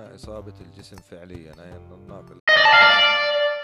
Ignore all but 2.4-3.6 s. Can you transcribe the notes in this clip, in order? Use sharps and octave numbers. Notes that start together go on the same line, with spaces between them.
D#5
D5
A5
F5
D5